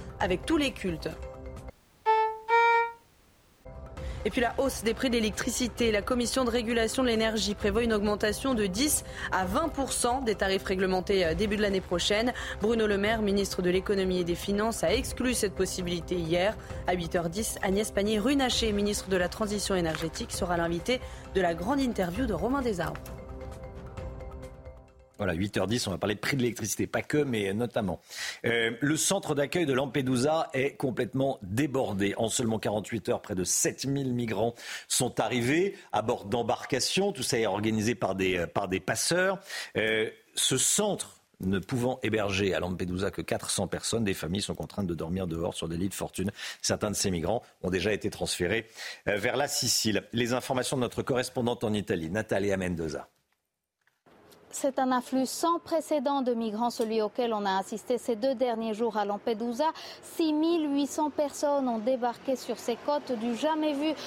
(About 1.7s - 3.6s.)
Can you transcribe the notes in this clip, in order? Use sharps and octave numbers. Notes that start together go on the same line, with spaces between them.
A4
A#4